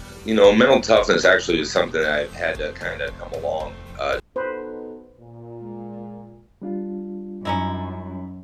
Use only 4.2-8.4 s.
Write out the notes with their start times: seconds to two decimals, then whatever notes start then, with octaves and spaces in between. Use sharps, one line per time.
4.36 B2 D#4 A4 B4 C5
5.19 A#2
5.62 G#3
6.62 G3 D4 F4
7.45 F#2 C#4 D#4 E4